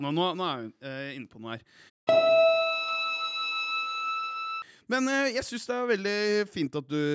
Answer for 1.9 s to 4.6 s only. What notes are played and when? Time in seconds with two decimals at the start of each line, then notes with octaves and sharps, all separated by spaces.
2.09 E5 E6